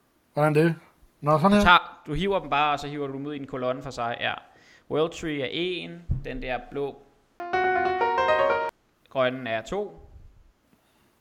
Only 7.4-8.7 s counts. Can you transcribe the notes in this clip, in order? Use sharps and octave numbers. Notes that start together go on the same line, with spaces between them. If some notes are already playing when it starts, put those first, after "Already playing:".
Already playing: F4
F#4
F#4
F4
F#4
A#4
C5
D#5
C#5
A#4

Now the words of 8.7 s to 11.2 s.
grønne er 2.